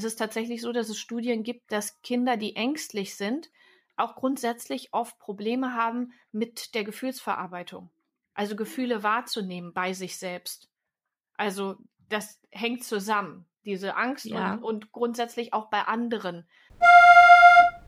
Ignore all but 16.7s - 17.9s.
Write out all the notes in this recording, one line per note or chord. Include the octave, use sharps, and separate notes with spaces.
F5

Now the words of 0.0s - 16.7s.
ist tatsächlich so, dass es Studien gibt, dass Kinder, die ängstlich sind, auch grundsätzlich oft Probleme haben mit der Gefühlsverarbeitung. Also Gefühle wahrzunehmen bei sich selbst. Also das hängt zusammen, diese Angst ja. und, und grundsätzlich auch bei anderen